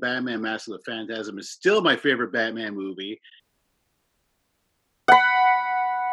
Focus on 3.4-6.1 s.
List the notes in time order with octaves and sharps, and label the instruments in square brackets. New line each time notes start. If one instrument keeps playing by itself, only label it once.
[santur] F#5 B5